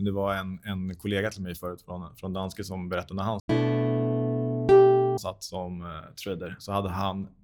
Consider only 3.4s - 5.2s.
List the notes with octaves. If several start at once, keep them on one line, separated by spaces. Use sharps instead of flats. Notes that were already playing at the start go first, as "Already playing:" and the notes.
B2 A3 D4 E4
G4